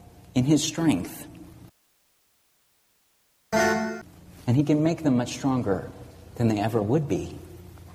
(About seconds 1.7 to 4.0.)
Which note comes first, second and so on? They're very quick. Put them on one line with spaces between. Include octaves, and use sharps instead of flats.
A3 F4 F#4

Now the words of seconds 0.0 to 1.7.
in his strength,